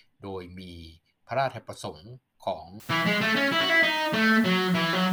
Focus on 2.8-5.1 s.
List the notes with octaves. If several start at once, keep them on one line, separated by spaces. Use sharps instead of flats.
E3
G#3
A3
C#4
E4
F#4
E4
D#4
A3
F#3
E3
F#3